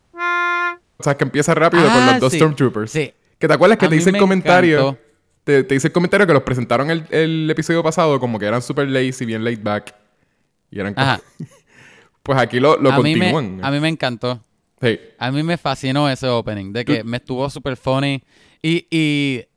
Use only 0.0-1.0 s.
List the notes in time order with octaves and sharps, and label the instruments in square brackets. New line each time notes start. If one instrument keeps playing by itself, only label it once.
[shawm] F4